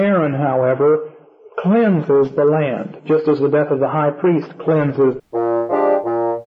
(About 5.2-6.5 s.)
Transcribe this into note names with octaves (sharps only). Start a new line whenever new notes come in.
A#2
F3 G#3 D4 G4
A#2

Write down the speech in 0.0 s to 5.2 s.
Aaron, however, cleanses the land, just as the death of the high priest cleanses